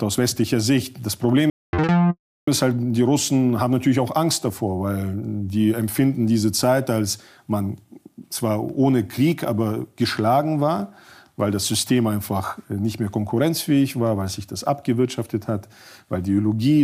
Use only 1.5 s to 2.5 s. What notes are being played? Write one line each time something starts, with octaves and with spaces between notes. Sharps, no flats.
F2
D#3
E3
F3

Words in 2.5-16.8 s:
ist halt, die Russen haben natürlich auch Angst davor, weil die empfinden diese Zeit, als man zwar ohne Krieg, aber geschlagen war, weil das System einfach nicht mehr konkurrenzfähig war, weil sich das abgewirtschaftet hat, weil die Ideologie